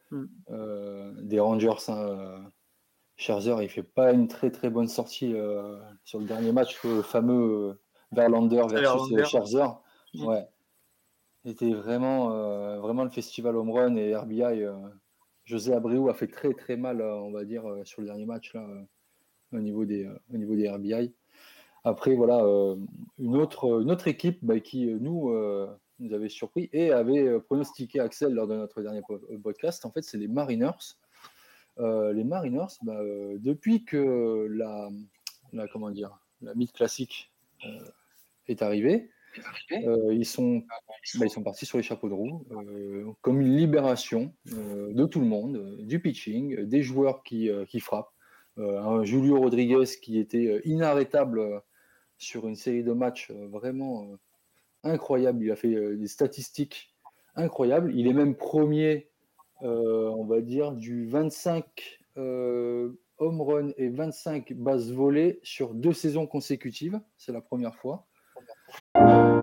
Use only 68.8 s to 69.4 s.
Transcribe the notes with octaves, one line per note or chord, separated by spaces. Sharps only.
A#2 G#3 D4 F4 F5
A#4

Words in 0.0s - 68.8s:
Mm. euh, des Rangers. hein. Euh, Scherzer, il fait pas une très très bonne sortie euh, sur le dernier match, le fameux Verlander versus Verlander. Scherzer. Mm. Ouais. C'était vraiment, euh, vraiment le festival home run et RBI. euh, José Abreu a fait très très mal, on va dire, sur le dernier match là, au niveau des, au niveau des RBI. Après, voilà, euh, une, autre, une autre équipe bah, qui, euh, nous, euh, nous avait surpris et avait pronostiqué Axel lors de notre dernier po- podcast, en fait, c'est les Mariners. les Mariners, bah, depuis que la, la, comment dire, la mythe classique est arrivée, ils, sont, bah, ils sont partis sur les chapeaux de roue, comme une libération de tout le monde, du pitching, des joueurs qui, qui frappent. un Julio Rodriguez qui était inarrêtable sur une série de matchs vraiment incroyable. Il a fait des statistiques incroyables. Il est même premier euh, on va dire, du 25 euh, home run et 25 bases volées sur deux saisons consécutives. C'est la première fois.